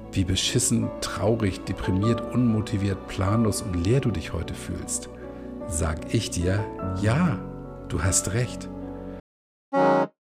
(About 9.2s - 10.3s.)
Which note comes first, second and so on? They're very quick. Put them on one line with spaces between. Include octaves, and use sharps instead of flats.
C#4 F#3 D#3 G#3